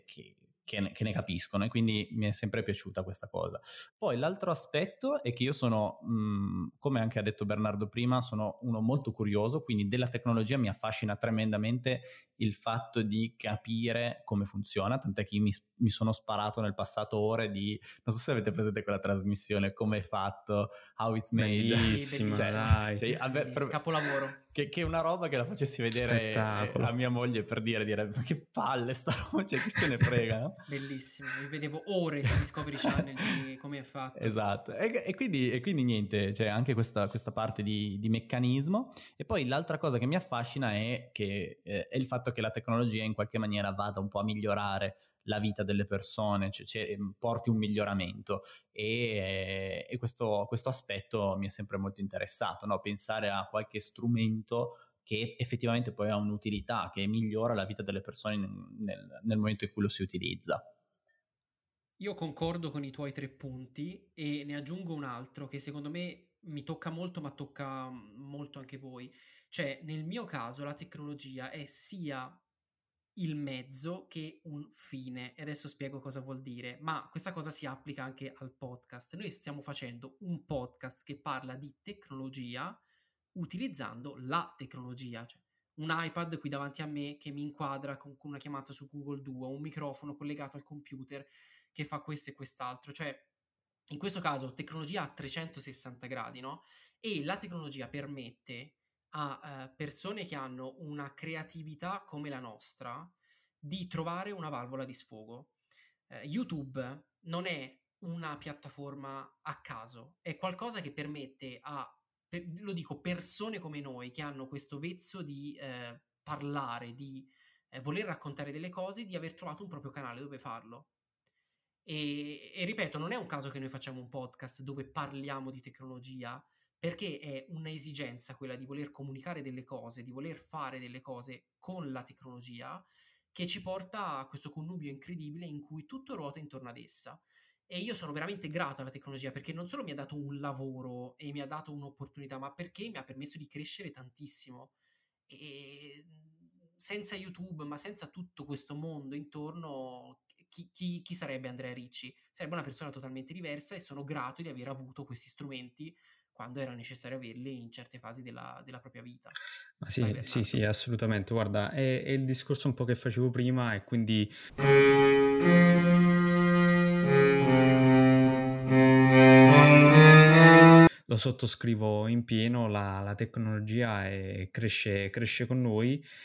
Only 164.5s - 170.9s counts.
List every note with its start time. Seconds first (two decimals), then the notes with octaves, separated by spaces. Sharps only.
164.60 C#3
165.41 F3
165.82 F3
167.04 C#3
167.45 C3
167.86 C3
168.68 C3
169.09 C3
169.50 D3
169.91 D#3
170.32 E3